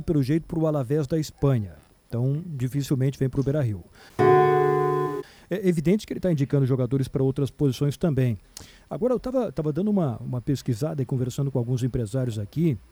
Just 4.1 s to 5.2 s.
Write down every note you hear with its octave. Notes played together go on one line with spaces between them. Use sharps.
D3 F#4 G#4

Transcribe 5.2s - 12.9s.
É evidente que ele está indicando jogadores para outras posições também. Agora, eu estava tava dando uma, uma pesquisada e conversando com alguns empresários aqui.